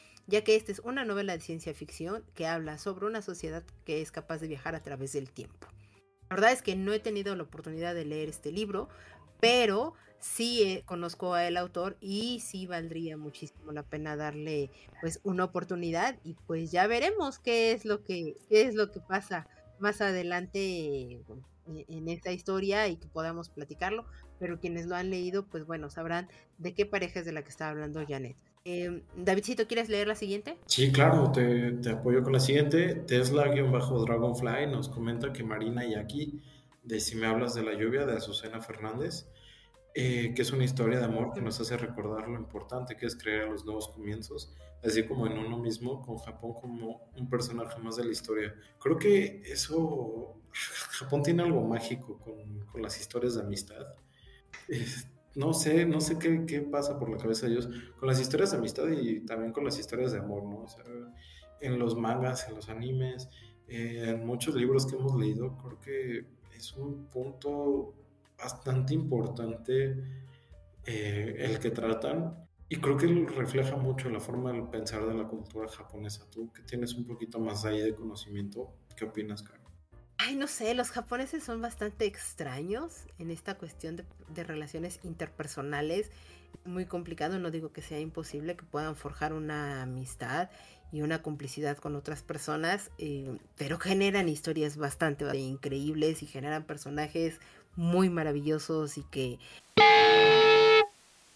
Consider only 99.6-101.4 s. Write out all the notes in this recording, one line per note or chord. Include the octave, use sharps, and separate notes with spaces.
A4 G#5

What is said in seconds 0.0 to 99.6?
ya que esta es una novela de ciencia ficción que habla sobre una sociedad que es capaz de viajar a través del tiempo. La verdad es que no he tenido la oportunidad de leer este libro, pero sí eh, conozco a el autor y sí valdría muchísimo la pena darle pues una oportunidad y pues ya veremos qué es lo que qué es lo que pasa más adelante eh, en esta historia y que podamos platicarlo, pero quienes lo han leído pues bueno sabrán de qué pareja es de la que está hablando Janet. Eh, ¿quieres leer la siguiente? Sí, claro, te, apoyo con la siguiente. Tesla-Dragonfly nos comenta que Marina y aquí, de Si me hablas de la lluvia, de Azucena Fernández, eh, que es una historia de amor que nos hace recordar lo importante que es creer a los nuevos comienzos, así como en uno mismo, con Japón como un personaje más de la historia. Creo que eso, Japón tiene algo mágico con, con las historias de amistad. no sé, no sé qué, qué, pasa por la cabeza de ellos con las historias de amistad y también con las historias de amor, ¿no? O sea, en los mangas, en los animes, eh, en muchos libros que hemos leído, creo que es un punto bastante importante eh, el que tratan y creo que refleja mucho la forma de pensar de la cultura japonesa. Tú que tienes un poquito más ahí de conocimiento, ¿qué opinas, Karen? Ay, no sé, los japoneses son bastante extraños en esta cuestión de, relaciones interpersonales. Muy complicado, no digo que sea imposible que puedan forjar una amistad y una complicidad con otras personas, eh, pero generan historias bastante increíbles y generan personajes muy maravillosos y que